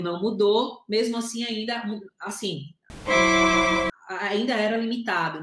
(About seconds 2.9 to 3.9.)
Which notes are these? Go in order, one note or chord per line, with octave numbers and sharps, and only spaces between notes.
F#3 E4 C5 D6